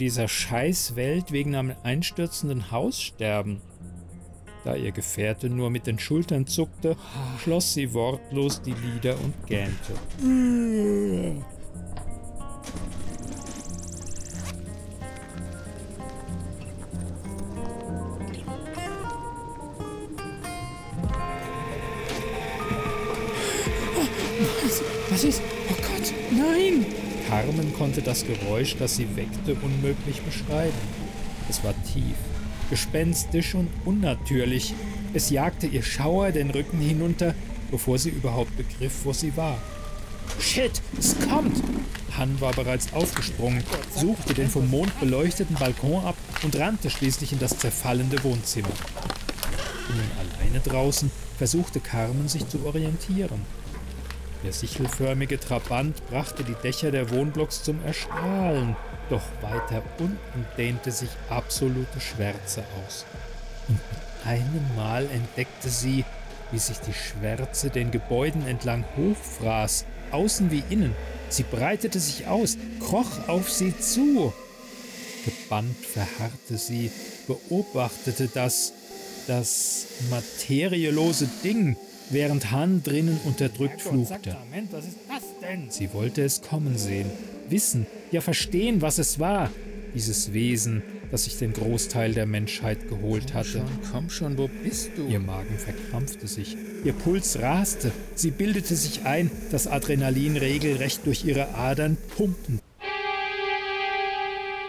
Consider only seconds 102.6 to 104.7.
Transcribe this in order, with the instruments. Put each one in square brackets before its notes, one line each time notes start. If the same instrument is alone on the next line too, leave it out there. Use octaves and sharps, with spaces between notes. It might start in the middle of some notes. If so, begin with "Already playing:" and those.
[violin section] G4 G#4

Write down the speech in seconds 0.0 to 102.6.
dieser Scheißwelt wegen einem einstürzenden Haus sterben. Da ihr Gefährte nur mit den Schultern zuckte, schloss sie wortlos die Lider und gähnte. Was ist? Oh Gott, nein! Carmen konnte das Geräusch, das sie weckte, unmöglich beschreiben. Es war tief, gespenstisch und unnatürlich. Es jagte ihr Schauer den Rücken hinunter, bevor sie überhaupt begriff, wo sie war. Shit, es kommt! Han war bereits aufgesprungen, suchte den vom Mond beleuchteten Balkon ab und rannte schließlich in das zerfallende Wohnzimmer. Nun alleine draußen versuchte Carmen sich zu orientieren. Der sichelförmige Trabant brachte die Dächer der Wohnblocks zum Erstrahlen, doch weiter unten dehnte sich absolute Schwärze aus. Und mit einem Mal entdeckte sie, wie sich die Schwärze den Gebäuden entlang hochfraß, außen wie innen. Sie breitete sich aus, kroch auf sie zu. Gebannt verharrte sie, beobachtete das, das materielose Ding, während Han drinnen unterdrückt fluchte. Sie wollte es kommen sehen, wissen, ja verstehen, was es war, dieses Wesen, das sich den Großteil der Menschheit geholt hatte. Komm schon, komm schon, wo bist du? Ihr Magen verkrampfte sich, ihr Puls raste, sie bildete sich ein, das Adrenalin regelrecht durch ihre Adern pumpen